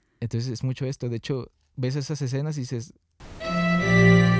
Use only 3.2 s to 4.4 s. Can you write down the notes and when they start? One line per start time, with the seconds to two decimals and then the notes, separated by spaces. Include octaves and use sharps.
3.42 F3 E5
3.80 A#1 F3 G4 D5 B6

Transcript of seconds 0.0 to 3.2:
Entonces es mucho esto. De hecho, ves esas escenas y dices,